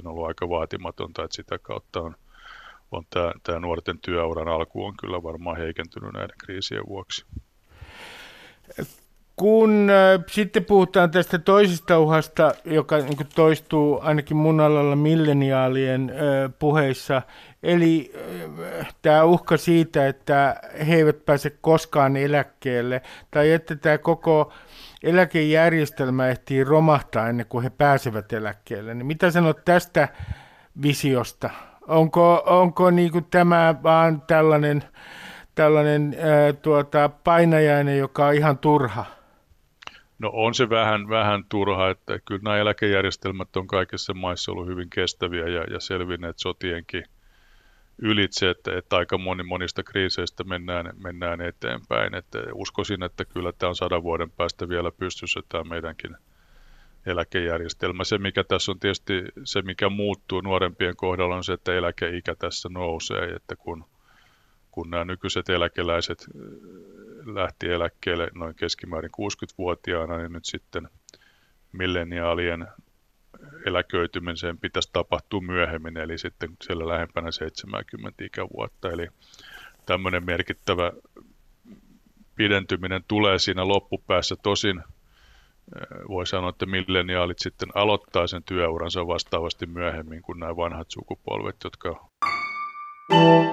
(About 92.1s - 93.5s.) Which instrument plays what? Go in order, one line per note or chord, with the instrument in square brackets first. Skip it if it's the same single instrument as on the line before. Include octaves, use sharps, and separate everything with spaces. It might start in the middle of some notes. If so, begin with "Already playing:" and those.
[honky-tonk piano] D6 C#7
[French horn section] E3 [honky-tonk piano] G3 A5 F#7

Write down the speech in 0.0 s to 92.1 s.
on ollut aika vaatimatonta, että sitä kautta on, on tämä, tämä nuorten työuran alku on kyllä varmaan heikentynyt näiden kriisien vuoksi. Kun äh, sitten puhutaan tästä toisesta uhasta, joka niin kuin toistuu ainakin mun alalla milleniaalien äh, puheissa, eli äh, tämä uhka siitä, että he eivät pääse koskaan eläkkeelle, tai että tämä koko eläkejärjestelmä ehtii romahtaa ennen kuin he pääsevät eläkkeelle, niin mitä sanot tästä visiosta? Onko, onko niin kuin tämä vaan tällainen, tällainen ää, tuota, painajainen, joka on ihan turha? No on se vähän, vähän turha, että kyllä nämä eläkejärjestelmät on kaikissa maissa ollut hyvin kestäviä ja, ja selvinneet sotienkin ylitse, että, että aika moni monista kriiseistä mennään, mennään eteenpäin. Että uskoisin, että kyllä tämä on sadan vuoden päästä vielä pystyssä tämä meidänkin eläkejärjestelmä. Se, mikä tässä on tietysti, se mikä muuttuu nuorempien kohdalla on se, että eläkeikä tässä nousee, että kun, kun nämä nykyiset eläkeläiset lähti eläkkeelle noin keskimäärin 60-vuotiaana, niin nyt sitten milleniaalien eläköitymiseen pitäisi tapahtua myöhemmin, eli sitten siellä lähempänä 70 ikävuotta. Eli tämmöinen merkittävä pidentyminen tulee siinä loppupäässä. Tosin voi sanoa, että milleniaalit sitten aloittaa sen työuransa vastaavasti myöhemmin kuin nämä vanhat sukupolvet, jotka